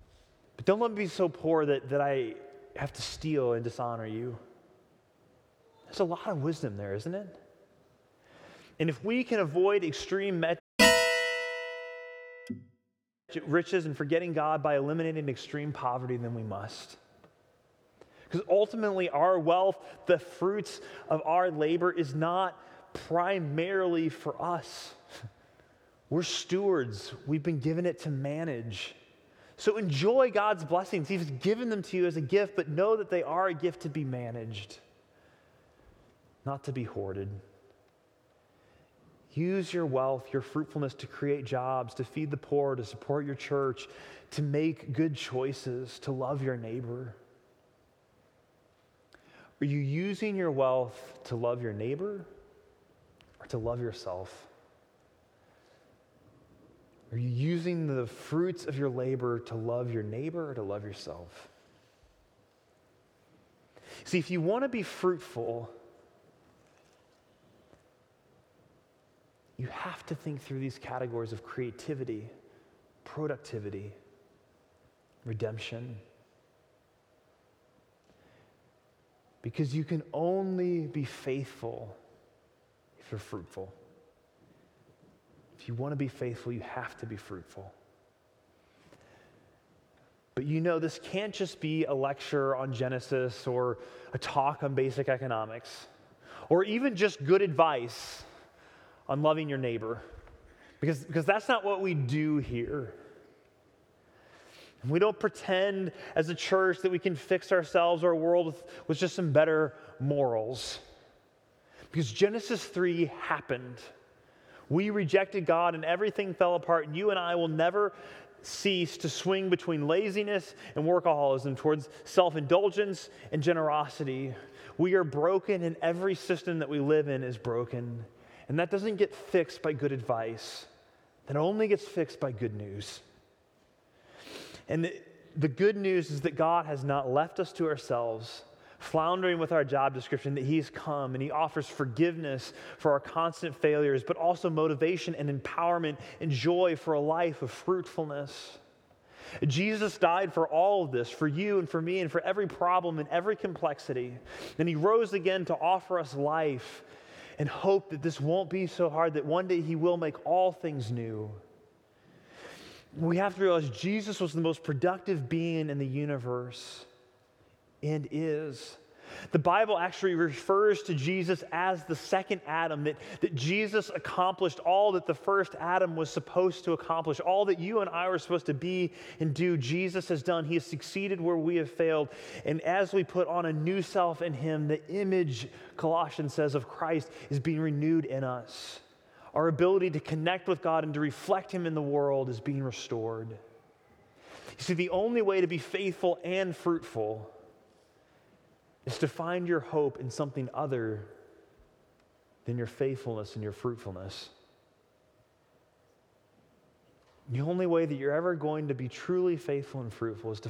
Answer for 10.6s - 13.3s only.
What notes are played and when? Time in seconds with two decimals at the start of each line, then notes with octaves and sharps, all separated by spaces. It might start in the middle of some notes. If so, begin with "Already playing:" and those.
10.80 B4 E5 A#5 B5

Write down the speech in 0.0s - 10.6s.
But don't let me be so poor that, that I have to steal and dishonor you. There's a lot of wisdom there, isn't it? And if we can avoid extreme